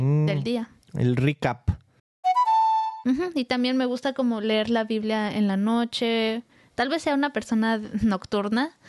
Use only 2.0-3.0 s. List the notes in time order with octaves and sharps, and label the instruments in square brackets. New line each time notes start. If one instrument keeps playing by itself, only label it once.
[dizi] F#5
B5
A5